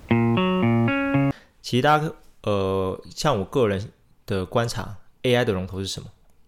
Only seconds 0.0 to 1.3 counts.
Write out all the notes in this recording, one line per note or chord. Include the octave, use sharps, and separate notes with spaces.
A#2
F#3
A#2
C#4
C#3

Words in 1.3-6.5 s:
其实大家呃，像我个人 的观察，AI 的龙头是什么？